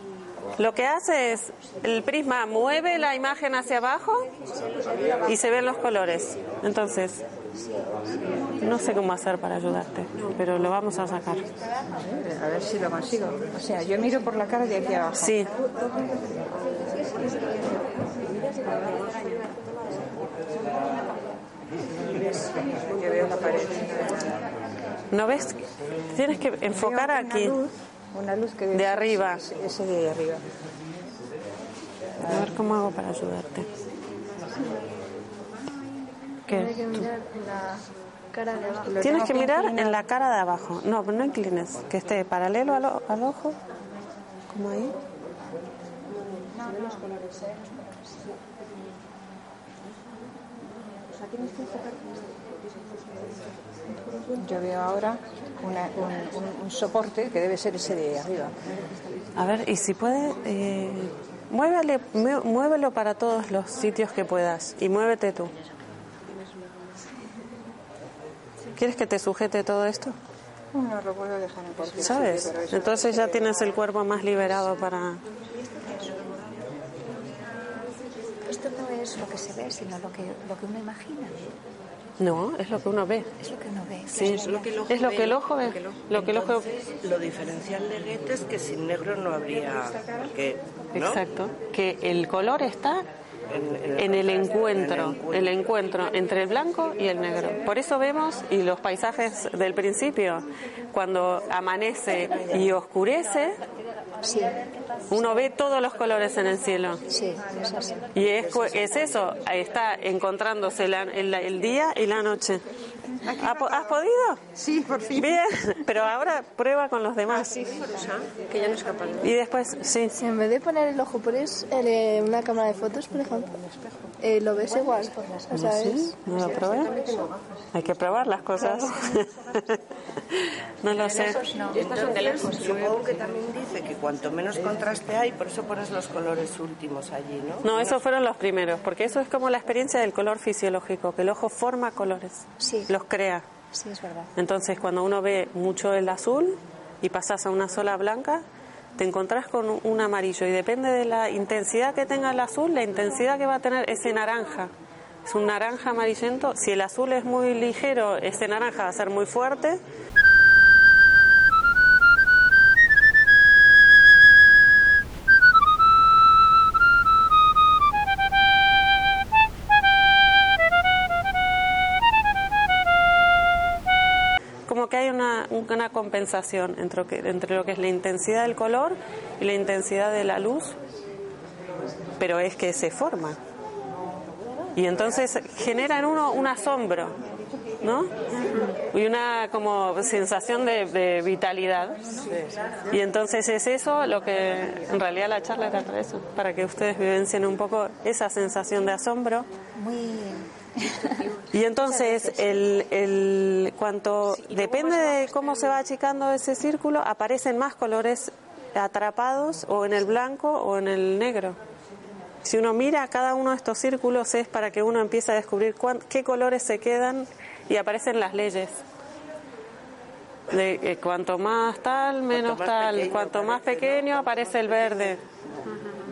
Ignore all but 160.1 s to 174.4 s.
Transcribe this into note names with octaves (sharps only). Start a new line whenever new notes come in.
G#6
G6
E6
F6
F#6
F6
G6
F#6
G6
A#6
A6
G#6
A6
A6
G#6
G6
F#6
E6
D6
D#6
E6
E6
F6
E6
D#6
D#6
D6
G#5
G5
G5
G5
A5
G#5
G5
E5
F5
F#5
F5
G5
F#5
A#5
A5
G#5
G5
G#5
F#5
F5
F#5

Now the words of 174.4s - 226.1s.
Como que hay una, una compensación entre, entre lo que es la intensidad del color y la intensidad de la luz, pero es que se forma. Y entonces genera en uno un asombro, ¿no? Y una como sensación de, de vitalidad. Y entonces es eso lo que en realidad la charla era para eso, para que ustedes vivencien un poco esa sensación de asombro. Muy. Y entonces, el, el, cuanto depende de cómo se va achicando ese círculo, aparecen más colores atrapados o en el blanco o en el negro. Si uno mira cada uno de estos círculos es para que uno empiece a descubrir cuán- qué colores se quedan y aparecen las leyes. De eh, cuanto más tal, menos tal. pequeño cuanto más pequeño aparece el verde.